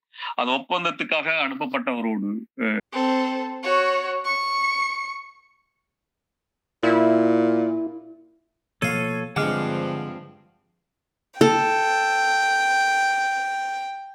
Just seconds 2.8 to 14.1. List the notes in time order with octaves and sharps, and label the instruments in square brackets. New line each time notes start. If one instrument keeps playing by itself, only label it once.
[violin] C4 A4
F#4 C#5
C#6 C#7
[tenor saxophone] A#2 [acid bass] E4
[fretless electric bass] B2 F3 A#3 [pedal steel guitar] A4 C#5 [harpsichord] F5 D#6
[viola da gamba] G2 F3 C4 [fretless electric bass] D3 [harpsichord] G#3 [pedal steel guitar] F#5 D6 F6
[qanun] A4 [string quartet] G5